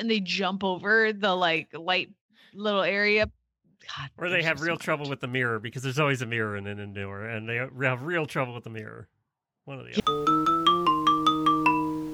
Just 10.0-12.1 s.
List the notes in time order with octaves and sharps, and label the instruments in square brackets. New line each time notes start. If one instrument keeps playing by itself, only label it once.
[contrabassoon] D3 [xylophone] D#6
[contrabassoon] D#3 [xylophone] E6
[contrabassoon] E3 [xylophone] E6
[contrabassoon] F3 [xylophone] D6
[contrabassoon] D#3 [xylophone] C6
[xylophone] D6
D#6
D6
B5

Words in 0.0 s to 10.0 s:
and they jump over the like light little area? God, Or they have real trouble with the mirror because there's always a mirror in an indoor, and they have real trouble with the mirror. One of the other.